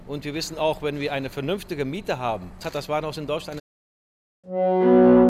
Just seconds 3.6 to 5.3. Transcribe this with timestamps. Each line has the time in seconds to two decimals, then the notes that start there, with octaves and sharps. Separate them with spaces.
4.46 F#3
4.81 B3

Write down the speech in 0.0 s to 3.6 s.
Und wir wissen auch, wenn wir eine vernünftige Miete haben, hat das Warenhaus in Deutschland